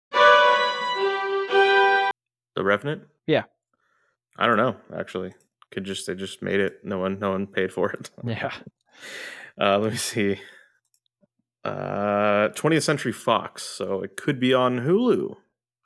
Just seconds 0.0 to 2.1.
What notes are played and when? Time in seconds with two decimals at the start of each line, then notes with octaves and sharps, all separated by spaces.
0.13 B4 C#5 D5
0.51 B5
0.98 G4
1.51 G4 B4 G5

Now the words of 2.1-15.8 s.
The Revenant? Yeah. I don't know, actually. Could just they just made it. No one no one paid for it. Yeah. Uh let me see. Uh 20th Century Fox, so it could be on Hulu.